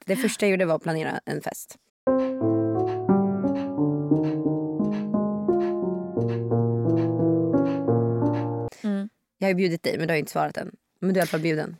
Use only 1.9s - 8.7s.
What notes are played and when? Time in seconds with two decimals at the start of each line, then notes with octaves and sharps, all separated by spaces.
2.07 C4
2.41 A2
2.75 F#4
3.09 G3
3.44 C#4
3.78 D3
4.11 D#3
4.45 D#3
4.79 G#3
5.14 G#3
5.48 F4
5.82 F#3
6.17 A#2
6.51 A#2
6.85 E3
7.19 E3
7.53 C#4
7.88 A#2
8.22 D4